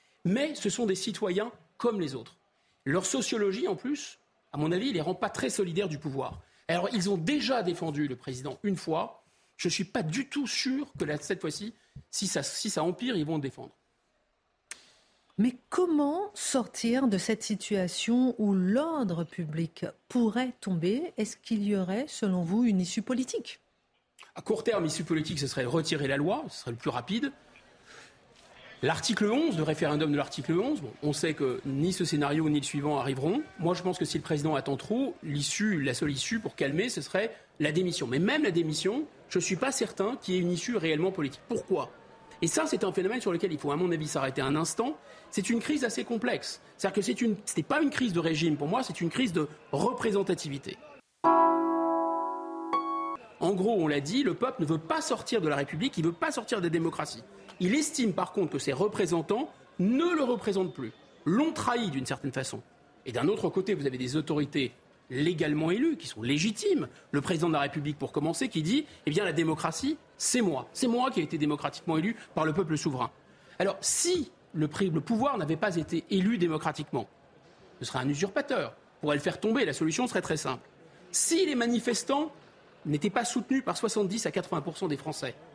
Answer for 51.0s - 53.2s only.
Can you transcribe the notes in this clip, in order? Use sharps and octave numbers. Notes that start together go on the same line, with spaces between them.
F#3 C#4 E4 B5
C#6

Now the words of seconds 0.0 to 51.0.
mais ce sont des citoyens comme les autres. Leur sociologie, en plus, à mon avis, ne les rend pas très solidaires du pouvoir. Alors, ils ont déjà défendu le président une fois. Je ne suis pas du tout sûr que cette fois-ci, si ça, si ça empire, ils vont le défendre. Mais comment sortir de cette situation où l'ordre public pourrait tomber? Est-ce qu'il y aurait, selon vous, une issue politique? À court terme, issue politique, ce serait retirer la loi, ce serait le plus rapide. L'article 11, le référendum de l'article 11, on sait que ni ce scénario ni le suivant arriveront. Moi, je pense que si le président attend trop, l'issue, la seule issue pour calmer, ce serait la démission. Mais même la démission, je ne suis pas certain qu'il y ait une issue réellement politique. Pourquoi? Et ça, c'est un phénomène sur lequel il faut, à mon avis, s'arrêter un instant. C'est une crise assez complexe. C'est-à-dire que ce n'est pas une crise de régime pour moi, c'est une crise de représentativité.